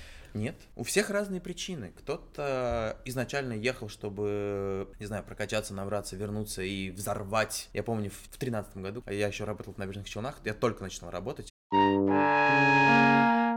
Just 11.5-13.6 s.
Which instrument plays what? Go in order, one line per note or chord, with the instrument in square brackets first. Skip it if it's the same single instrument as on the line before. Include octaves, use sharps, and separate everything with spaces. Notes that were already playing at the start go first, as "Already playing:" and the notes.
[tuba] G2 [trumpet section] A#5
[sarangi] D3 [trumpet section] G#5 A#5
[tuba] C#3
[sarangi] A#3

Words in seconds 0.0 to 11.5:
Нет, у всех разные причины. Кто-то изначально ехал, чтобы, не знаю, прокачаться, набраться, вернуться и взорвать. Я помню, в тринадцатом году я еще работал в набережных Челнах, я только начинал работать,